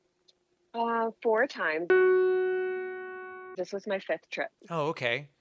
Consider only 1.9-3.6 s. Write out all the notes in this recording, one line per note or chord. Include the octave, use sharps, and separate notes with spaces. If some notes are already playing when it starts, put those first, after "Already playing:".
Already playing: F#4